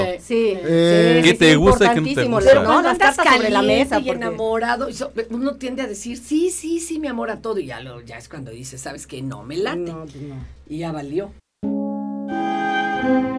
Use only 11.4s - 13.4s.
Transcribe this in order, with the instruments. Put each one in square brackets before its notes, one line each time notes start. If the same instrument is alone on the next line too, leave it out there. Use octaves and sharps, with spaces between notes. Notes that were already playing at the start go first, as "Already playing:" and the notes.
[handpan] G#3 C#4
[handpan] E4 [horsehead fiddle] G#4 G5
[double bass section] C4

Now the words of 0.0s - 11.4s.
Eh, Sí. Eh, sí, ¿Qué sí, te es gusta y qué no te gusta? Pero ¿no? Las cartas sobre la mesa. y porque- enamorado, y so- uno tiende a decir, sí, sí, sí, mi amor, a todo. Y ya, lo, ya es cuando dices, ¿sabes que No me late. No, pues no. Y ya valió.